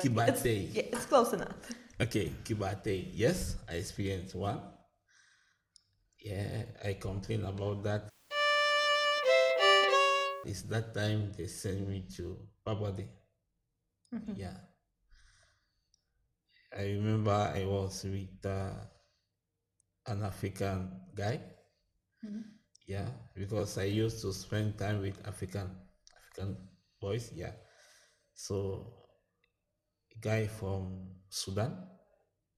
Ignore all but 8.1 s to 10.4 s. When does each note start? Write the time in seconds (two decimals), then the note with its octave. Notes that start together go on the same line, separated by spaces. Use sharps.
8.33 D5
9.24 C5 E5
9.58 G4 D5
9.90 C#5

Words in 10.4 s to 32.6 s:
It's that time they sent me to Babade. Yeah. I remember I was with uh, an African guy. Yeah, because I used to spend time with African African boys. Yeah, so a guy from Sudan.